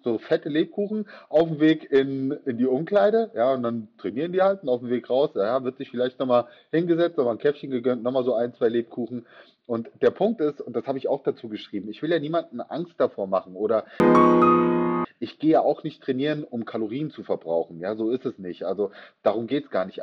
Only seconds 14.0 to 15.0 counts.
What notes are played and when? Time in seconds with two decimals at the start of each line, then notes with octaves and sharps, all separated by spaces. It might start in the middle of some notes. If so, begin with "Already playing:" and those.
Already playing: F3 G#3 B3 D#4
14.15 C#6
14.42 D#6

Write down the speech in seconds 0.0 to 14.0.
so fette Lebkuchen, auf dem Weg in, in die Umkleide, ja, und dann trainieren die halt und auf dem Weg raus, ja, wird sich vielleicht nochmal hingesetzt, nochmal ein Käffchen gegönnt, nochmal so ein, zwei Lebkuchen und der Punkt ist, und das habe ich auch dazu geschrieben, ich will ja niemanden Angst davor machen oder